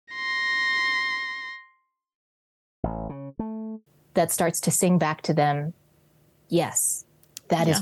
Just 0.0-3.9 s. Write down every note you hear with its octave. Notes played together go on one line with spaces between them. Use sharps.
C6 A#6
A1
C#3
A3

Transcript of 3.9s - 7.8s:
that starts to sing back to them, yes, that is Yeah.